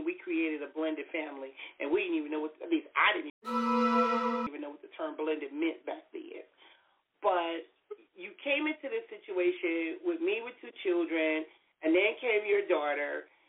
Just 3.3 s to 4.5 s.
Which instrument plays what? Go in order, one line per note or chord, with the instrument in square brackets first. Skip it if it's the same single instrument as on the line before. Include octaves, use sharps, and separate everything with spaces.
[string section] A#3 B4 [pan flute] E6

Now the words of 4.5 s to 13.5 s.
even know what the term blended meant back then. But you came into this situation with me with two children, and then came your daughter,